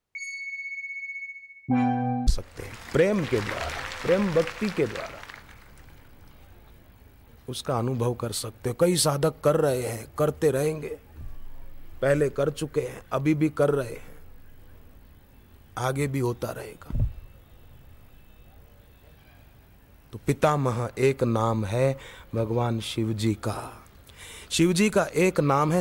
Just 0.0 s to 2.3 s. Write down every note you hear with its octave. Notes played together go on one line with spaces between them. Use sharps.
C#7
B2 B3 G5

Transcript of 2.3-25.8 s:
सकते हैं। प्रेम के द्वारा, प्रेम भक्ति के द्वारा उसका अनुभव कर सकते हैं। कई साधक कर रहे हैं, करते रहेंगे, पहले कर चुके हैं, अभी भी कर रहे हैं। आगे भी होता रहेगा। तो पितामह एक नाम है भगवान शिव जी का। शिव जी का एक नाम है